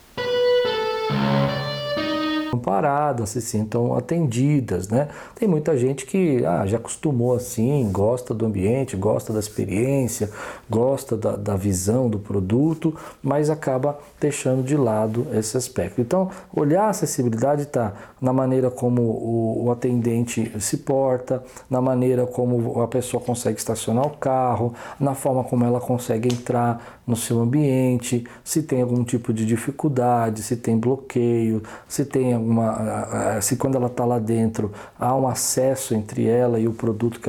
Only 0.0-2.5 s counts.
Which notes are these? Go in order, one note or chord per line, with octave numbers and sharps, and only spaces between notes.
B4
A4
C#2
D5
D#4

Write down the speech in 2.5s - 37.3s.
amparadas, se sintam atendidas, né? Tem muita gente que ah, já acostumou assim, gosta do ambiente, gosta da experiência, gosta da, da visão do produto, mas acaba deixando de lado esse aspecto. Então, olhar a acessibilidade está na maneira como o, o atendente se porta, na maneira como a pessoa consegue consegue estacionar o carro, na forma como ela consegue entrar no seu ambiente, se tem algum tipo de dificuldade, se tem bloqueio, se tem alguma. se quando ela está lá dentro há um acesso entre ela e o produto que